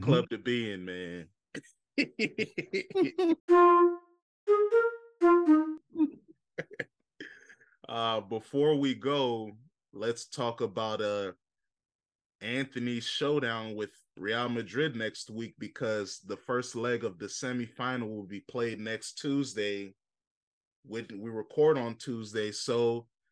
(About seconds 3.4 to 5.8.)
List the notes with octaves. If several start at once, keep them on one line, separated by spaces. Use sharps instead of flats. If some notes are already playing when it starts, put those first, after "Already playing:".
F4
G#4
A#4
F4
D#4